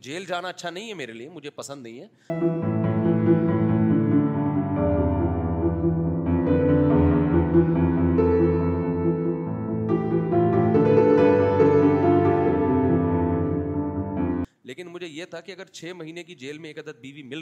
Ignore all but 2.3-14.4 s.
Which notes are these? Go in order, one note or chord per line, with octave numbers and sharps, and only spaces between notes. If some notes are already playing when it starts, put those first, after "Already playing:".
Already playing: E3 E5
E3
A2
A2
E3
E3
A2
A2
D3
D3
G2
G2
E2 D5
C3
E3
E2
E3
E3
F2
F2
D3 B4
D3
E2
E2
E3
E3
F2
F2
E3 A4
E3
F2
F2
E3
E3
A2
A2
E3 G4
E3 G4
A2 F4
A2 G4
D3 A4
B4
D3 A4
G2 B4
G2
D3 A4
D3 G4
G2 F4
G2 G4
F2 A4
C3
E3
F2
D3
D3
G2
G2
F2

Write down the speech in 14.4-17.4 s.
لیکن مجھے یہ تھا کہ اگر چھ مہینے کی جیل میں ایک عدد بیوی مل